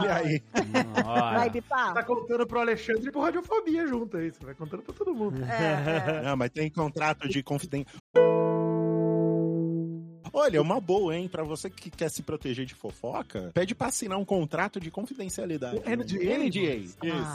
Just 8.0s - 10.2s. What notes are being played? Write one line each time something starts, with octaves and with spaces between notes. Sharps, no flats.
E3 A3 B4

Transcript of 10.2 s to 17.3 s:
Olha, uma boa, hein? Pra você que quer se proteger de fofoca, pede pra assinar um contrato de confidencialidade. NDA? NDA. Isso.